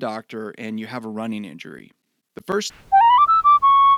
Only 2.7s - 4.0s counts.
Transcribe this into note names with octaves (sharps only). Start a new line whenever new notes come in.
G5
A#5
B5
D6
E6
D6
C#6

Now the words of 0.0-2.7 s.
doctor and you have a running injury. The first